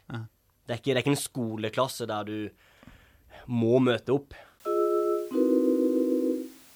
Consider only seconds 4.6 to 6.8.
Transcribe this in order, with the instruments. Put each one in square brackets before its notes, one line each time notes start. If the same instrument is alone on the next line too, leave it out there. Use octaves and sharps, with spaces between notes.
[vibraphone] F4 G#4 D#5 E6
C4 D#4 E4 F#4 A#4 B4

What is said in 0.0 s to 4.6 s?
Ja. Det, er ikke, det er ikke en skoleklasse der du må møte opp